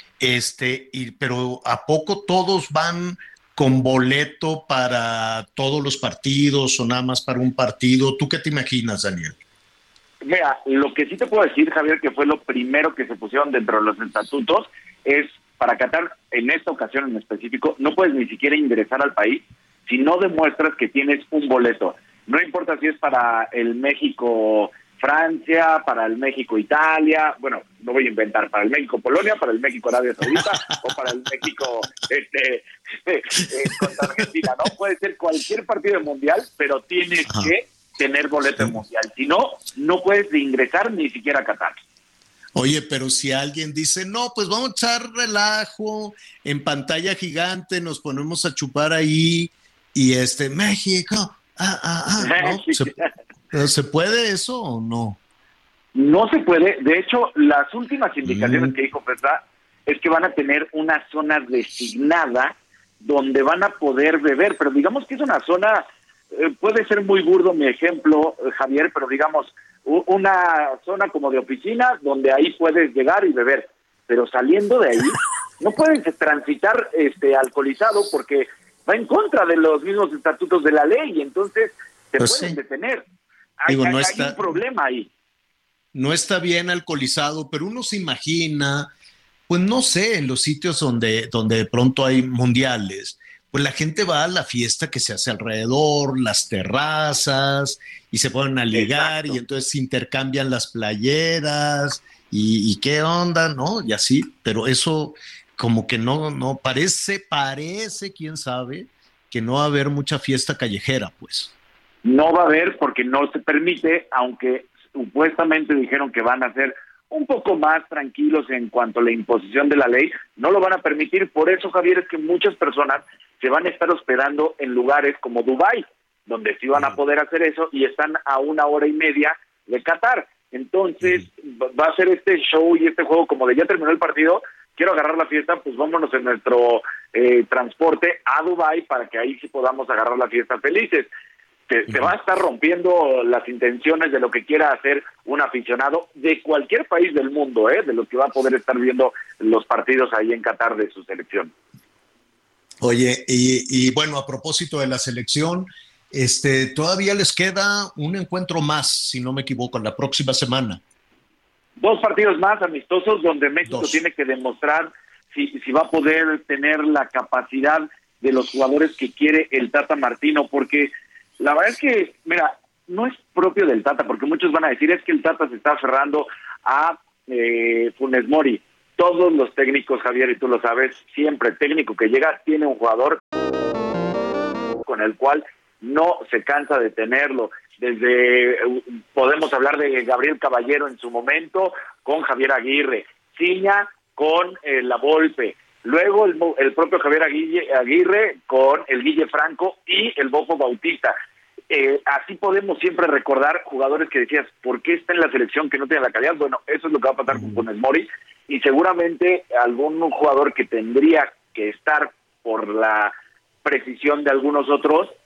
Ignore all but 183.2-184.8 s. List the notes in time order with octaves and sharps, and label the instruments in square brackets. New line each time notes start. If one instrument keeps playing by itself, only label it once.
[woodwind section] C2 [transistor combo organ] D#4
[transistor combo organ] D#4
[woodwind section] A#2
[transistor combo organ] A3
[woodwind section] C2
[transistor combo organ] F3
[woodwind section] G3 [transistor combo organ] A#3
[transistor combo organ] D4
[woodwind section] C2
[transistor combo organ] A#3
[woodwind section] A#2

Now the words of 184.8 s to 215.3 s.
con el cual no se cansa de tenerlo. Desde eh, podemos hablar de Gabriel Caballero en su momento con Javier Aguirre, Ciña con eh, La Volpe, luego el, propio Javier Aguille- Aguirre con el Guille Franco y el Bofo Bautista. Eh, así podemos siempre recordar jugadores que decías, ¿por qué está en la selección que no tiene la calidad? Bueno, eso es lo que va a pasar con Funes Mori y seguramente algún jugador que tendría que estar por la precisión de algunos otros,